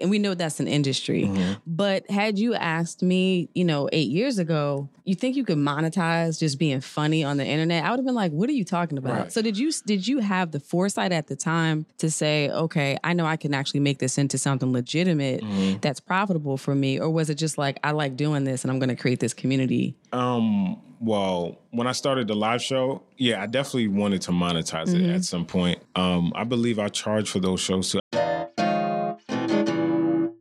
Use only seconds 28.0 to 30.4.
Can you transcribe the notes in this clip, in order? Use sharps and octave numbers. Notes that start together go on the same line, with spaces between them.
E2 D3 B3 D5 D#5 F5
D#3 F3 G#3 D#4 C#5 F5
B2 E3 A3 C4
D#3 E3 F#3 G#3 D4
G2 A#2 C#3 E3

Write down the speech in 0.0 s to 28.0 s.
And we know that's an industry. But had you asked me, you know, eight years ago, you think you could monetize just being funny on the internet? I would have been like, what are you talking about? Right. So did you did you have the foresight at the time to say, okay, I know I can actually make this into something legitimate that's profitable for me? Or was it just like I like doing this and I'm gonna create this community? Um, well, when I started the live show, yeah, I definitely wanted to monetize Mm-hmm. it at some point. Um, I believe I charged for those shows too.